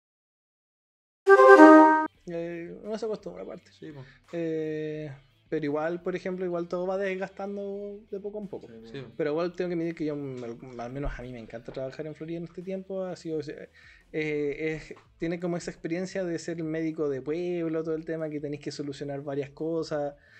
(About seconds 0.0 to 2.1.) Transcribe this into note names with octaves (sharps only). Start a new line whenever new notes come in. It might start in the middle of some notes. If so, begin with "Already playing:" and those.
G4
C5
G4
D#4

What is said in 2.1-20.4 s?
Eh, uno se acostumbra aparte. Sí, pues. Eh, pero igual, por ejemplo, igual todo va desgastando de poco en poco. Sí. Pero igual tengo que medir que yo, al menos a mí me encanta trabajar en Florida en este tiempo. Ha sido, eh, es- tiene como esa experiencia de ser médico de pueblo, todo el tema que tenéis que solucionar varias cosas.